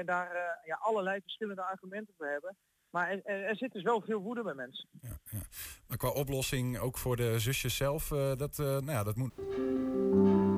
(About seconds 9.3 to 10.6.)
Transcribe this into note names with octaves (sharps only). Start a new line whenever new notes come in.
G4
C4
G4
G3
G2
E4